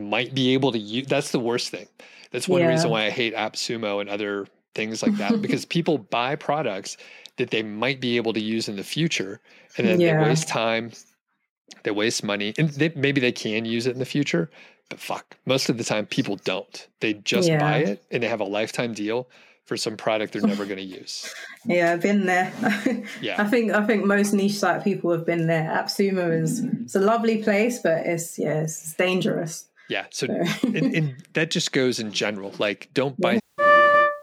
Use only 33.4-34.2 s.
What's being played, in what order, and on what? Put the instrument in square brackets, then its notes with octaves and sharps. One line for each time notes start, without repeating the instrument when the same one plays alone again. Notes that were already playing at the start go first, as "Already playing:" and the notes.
[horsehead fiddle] D5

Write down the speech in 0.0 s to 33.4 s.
might be able to use. That's the worst thing. That's one Yeah. reason why I hate AppSumo and other things like that because people buy products that they might be able to use in the future and then Yeah. they waste time they waste money and they, maybe they can use it in the future but fuck most of the time people don't they just Yeah. buy it and they have a lifetime deal for some product they're never going to use Yeah, I've been there. Yeah. I think I think most niche site people have been there. AppSumo is it's a lovely place, but it's yeah, it's dangerous. yeah so So- and, and that just goes in general like don't buy Yeah.